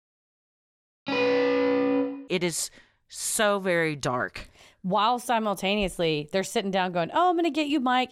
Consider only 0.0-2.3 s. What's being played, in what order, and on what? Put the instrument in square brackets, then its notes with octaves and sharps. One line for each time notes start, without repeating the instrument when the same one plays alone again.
[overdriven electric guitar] C#4 B4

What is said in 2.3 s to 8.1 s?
It is so very dark. while simultaneously they're sitting down going, Oh, I'm going to get you, Mike.